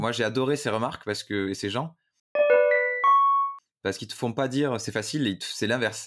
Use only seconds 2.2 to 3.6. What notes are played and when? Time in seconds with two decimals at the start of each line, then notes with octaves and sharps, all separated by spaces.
2.35 D5
2.50 B4
2.71 B6
3.04 C#6